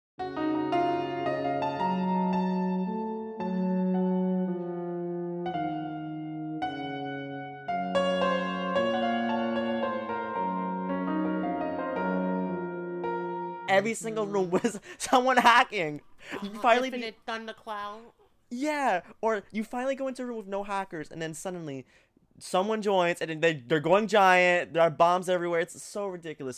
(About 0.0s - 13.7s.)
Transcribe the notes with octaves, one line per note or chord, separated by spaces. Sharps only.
C#3 F#4
D#4
D#4
F4
C#3 D#5
F5
A5
F#3 A#5
A5
A3
F#3 A5
F#5
F3
F#5
D#3 F5
C#3 F#5
F#2 F5
C#5
C5
A#2 C#5
F#5
F5
A5
C#5
A2 C5
A#4
F#2 A#4
C#4
D#4
A#4
F2 F5
D#5
C5
F#2 A#4
F3
A#4